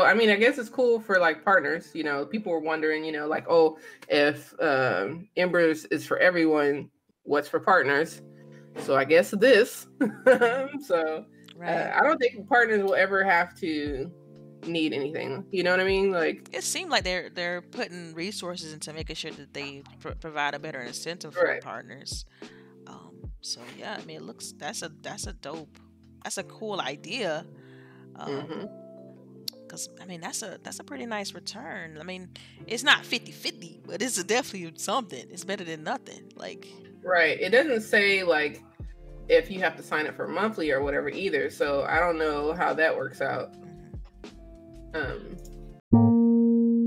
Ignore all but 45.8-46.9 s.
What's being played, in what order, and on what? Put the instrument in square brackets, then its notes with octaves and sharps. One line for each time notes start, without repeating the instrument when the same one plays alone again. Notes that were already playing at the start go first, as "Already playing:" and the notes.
[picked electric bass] A2 A#3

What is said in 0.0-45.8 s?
I mean I guess it's cool for like partners, you know, people were wondering, you know, like, oh, if um Embers is for everyone, what's for partners? So I guess this. so Right. uh, I don't think partners will ever have to need anything. You know what I mean? Like it seemed like they're they're putting resources into making sure that they pr- provide a better incentive for Right. partners. Um, so yeah, I mean, it looks that's a that's a dope, that's a cool idea. Um, mhm. Cause I mean that's a that's a pretty nice return. I mean, it's not 50-50, but it's definitely something. It's better than nothing. Like Right. It doesn't say like if you have to sign up for monthly or whatever either. So I don't know how that works out. Um,